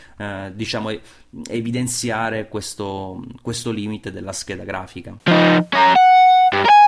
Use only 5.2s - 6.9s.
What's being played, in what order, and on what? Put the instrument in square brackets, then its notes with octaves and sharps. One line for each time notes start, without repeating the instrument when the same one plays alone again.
[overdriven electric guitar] F3 D#4
C#4 A#5
F#5
G2
A#4 G#5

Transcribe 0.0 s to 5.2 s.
eh, diciamo, evidenziare questo, questo, limite della scheda grafica.